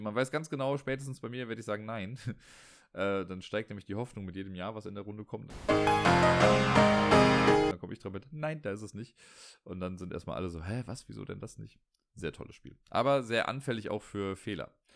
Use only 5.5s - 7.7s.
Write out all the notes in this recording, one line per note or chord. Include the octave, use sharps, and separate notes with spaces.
G#2 D#3 G#3
G#5
F1 F2 F3 F5
D#5
C2 C3 G#3 C4 C5
G#1 G#2 D#3 G#3 D#4 A#4
F2 C3 D#3 G#3 D#4 G#4
D#3 G#4